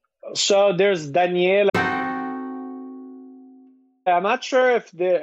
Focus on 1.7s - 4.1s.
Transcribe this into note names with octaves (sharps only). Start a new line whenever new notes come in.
C4 D#4 F#4 A4 F#5 G5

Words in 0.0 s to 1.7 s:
So there's Daniele.